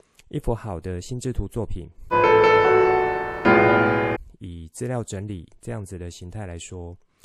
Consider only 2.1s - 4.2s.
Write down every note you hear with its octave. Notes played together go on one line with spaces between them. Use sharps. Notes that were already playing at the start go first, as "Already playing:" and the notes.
Already playing: A1 G#2 F3 B4
A4
A4
F#4
B1 A2 G#3 B3 F4